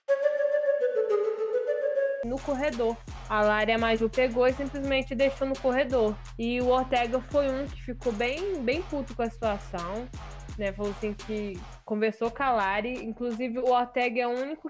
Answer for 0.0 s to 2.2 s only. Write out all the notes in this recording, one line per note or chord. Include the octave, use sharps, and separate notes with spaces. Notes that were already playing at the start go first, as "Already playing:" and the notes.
C#5
D5
C#5
D5
C#5
B4
A4
G#4
A4
A4
B4
D5
C#5
C#5